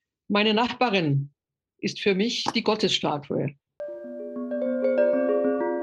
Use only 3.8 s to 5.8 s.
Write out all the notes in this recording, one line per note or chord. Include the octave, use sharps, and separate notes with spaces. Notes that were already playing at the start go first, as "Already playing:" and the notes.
Already playing: D5
F4
B3
G#4
B3
B3 D5
B3 C5
G#4 C5
F4 D5
C4
G#4
C4
F4